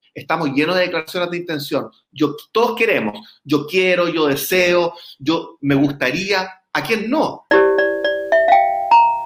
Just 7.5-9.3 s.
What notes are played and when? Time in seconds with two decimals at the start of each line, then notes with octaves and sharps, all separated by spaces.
7.51 E4 G4 C5 D5
7.78 D5
8.04 D5
8.32 E5
8.48 F5
8.52 G5
8.91 A#5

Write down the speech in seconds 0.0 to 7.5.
estamos llenos de declaraciones de intención. Yo, todos queremos, yo quiero, yo deseo, yo me gustaría, ¿a quién no?